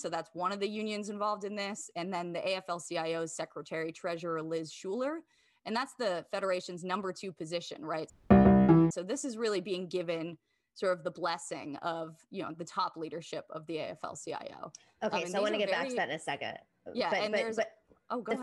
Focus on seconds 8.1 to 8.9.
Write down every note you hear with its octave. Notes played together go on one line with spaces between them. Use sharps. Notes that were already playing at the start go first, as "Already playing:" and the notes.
C2
C2
E3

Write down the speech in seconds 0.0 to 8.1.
So that's one of the unions involved in this. And then the AFL CIO's Secretary Treasurer Liz Shuler. And that's the Federation's number two position, right?